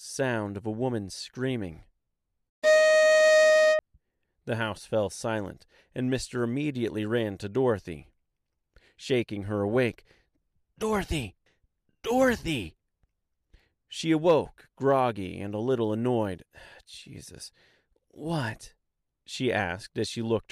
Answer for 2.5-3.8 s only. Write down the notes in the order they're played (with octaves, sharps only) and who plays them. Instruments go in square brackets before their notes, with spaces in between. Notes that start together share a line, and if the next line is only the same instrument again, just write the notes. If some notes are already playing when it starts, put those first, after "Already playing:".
[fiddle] D#5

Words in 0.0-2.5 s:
sound of a woman screaming.